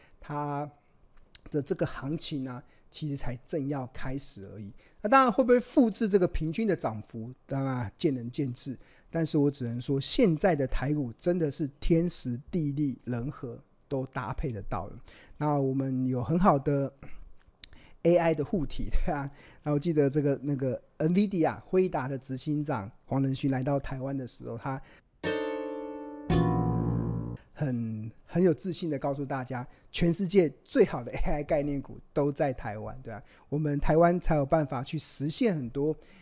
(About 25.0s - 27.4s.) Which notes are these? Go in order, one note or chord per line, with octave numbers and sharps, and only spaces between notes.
D4 D#4 A4 C5 C#5
A#1 E3 B3 C#4 F4 F#4